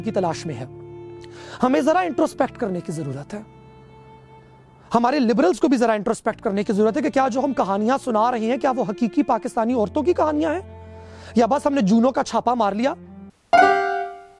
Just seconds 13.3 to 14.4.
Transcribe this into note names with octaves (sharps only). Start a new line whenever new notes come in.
G4 F5 F#5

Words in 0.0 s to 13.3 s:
کی تلاش میں ہے۔ ہمیں ذرا انٹروسپیکٹ کرنے کی ضرورت ہے۔ ہمارے لبرلز کو بھی ذرا انٹروسپیکٹ کرنے کی ضرورت ہے کہ کیا جو ہم کہانیاں سنا رہے ہیں، کیا وہ حقیقی پاکستانی عورتوں کی کہانیاں ہیں؟ یا بس ہم نے جونوں کا چھاپا مار لیا؟